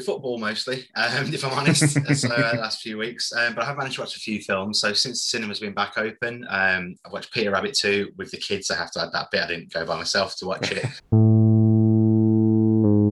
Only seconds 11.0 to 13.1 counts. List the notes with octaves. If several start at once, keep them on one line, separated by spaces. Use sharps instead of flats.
A2
G#2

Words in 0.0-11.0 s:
football mostly, um, if I'm honest. so uh, last few weeks, um, but I have managed to watch a few films. So since the cinema's been back open, um, I've watched Peter Rabbit 2 with the kids. I have to add that bit. I didn't go by myself to watch it.